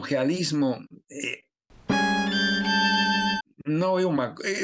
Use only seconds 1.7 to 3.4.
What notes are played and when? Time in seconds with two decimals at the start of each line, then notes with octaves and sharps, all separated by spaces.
1.90 G3 G#3 C#4 G#5
2.29 G6 A6
2.63 A5 G6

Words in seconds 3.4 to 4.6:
não é uma. Eh,